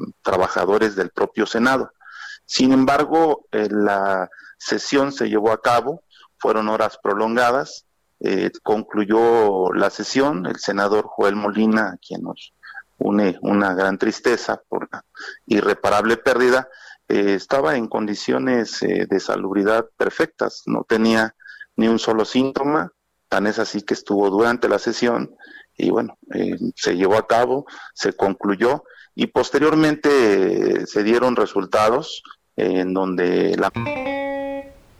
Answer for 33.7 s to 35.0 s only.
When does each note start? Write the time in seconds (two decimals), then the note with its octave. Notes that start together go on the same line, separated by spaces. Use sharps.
33.76 A#2
33.86 D4
33.96 C4
34.06 C#4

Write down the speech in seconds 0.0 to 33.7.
trabajadores del propio Senado. Sin embargo, eh, la sesión se llevó a cabo, fueron horas prolongadas, eh, concluyó la sesión, el senador Joel Molina, quien nos une una gran tristeza por la irreparable pérdida, estaba en condiciones de salubridad perfectas, no tenía ni un solo síntoma, Tan es así que estuvo durante la sesión y bueno, eh, se llevó a cabo, se concluyó y posteriormente eh, se dieron resultados en donde la